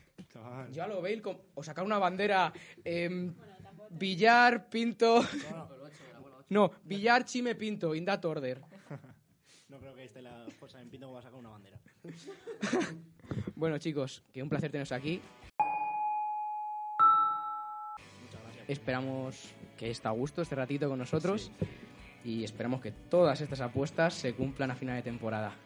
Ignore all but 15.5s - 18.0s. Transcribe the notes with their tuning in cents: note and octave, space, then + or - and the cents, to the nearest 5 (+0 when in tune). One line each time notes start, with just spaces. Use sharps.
G#5 +30
E6 +5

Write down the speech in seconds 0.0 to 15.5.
Chaval. Yo a lo Bale, o sacar una bandera... em, billar, pinto... No, billar, chime, pinto, in that order. No creo que esté la cosa en pinto como va a sacar una bandera. Bueno, chicos, que un placer teneros aquí.